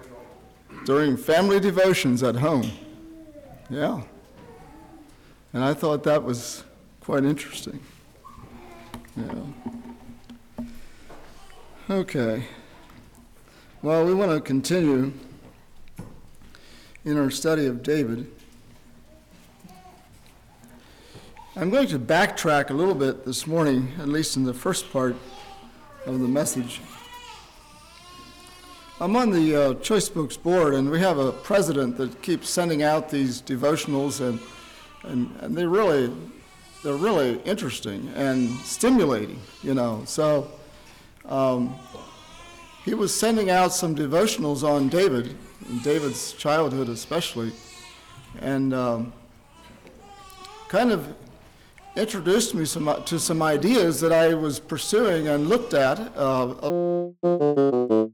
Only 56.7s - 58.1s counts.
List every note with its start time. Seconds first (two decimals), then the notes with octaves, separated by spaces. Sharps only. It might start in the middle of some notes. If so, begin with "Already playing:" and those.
Already playing: F3
57.23 F3
57.40 D3
57.56 C#3
57.72 B2
57.90 A2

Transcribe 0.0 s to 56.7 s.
During family devotions at home. Yeah. And I thought that was quite interesting. Yeah. Okay. Well, we want to continue in our study of David. I'm going to backtrack a little bit this morning, at least in the first part of the message. I'm on the uh, Choice Books board, and we have a president that keeps sending out these devotionals, and, and, and they really, they're really interesting and stimulating, you know. So um, he was sending out some devotionals on David, David's childhood especially, and um, kind of introduced me some, to some ideas that I was pursuing and looked at uh, a